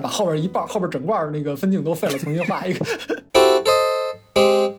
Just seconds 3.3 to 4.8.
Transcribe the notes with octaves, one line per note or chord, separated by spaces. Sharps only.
C4 E4 F#4 G4 A4
A4 C5 D#5
G#3 C4 G4